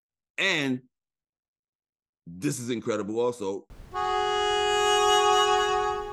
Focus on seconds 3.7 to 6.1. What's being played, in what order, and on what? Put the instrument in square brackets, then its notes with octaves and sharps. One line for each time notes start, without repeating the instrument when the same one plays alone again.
[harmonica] F#4 G#4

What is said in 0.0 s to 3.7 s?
and this is incredible also.